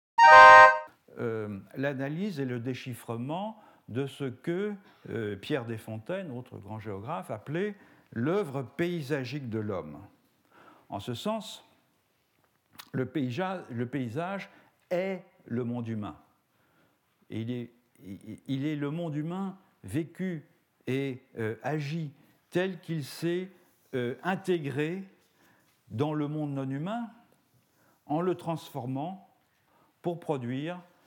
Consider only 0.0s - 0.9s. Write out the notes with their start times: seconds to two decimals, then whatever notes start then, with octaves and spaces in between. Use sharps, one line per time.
0.19 A#5
0.23 G5
0.27 D#5
0.32 C5